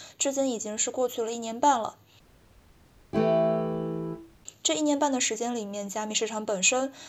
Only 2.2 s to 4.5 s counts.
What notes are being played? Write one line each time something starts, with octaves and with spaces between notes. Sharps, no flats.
E3 A3 E4 G4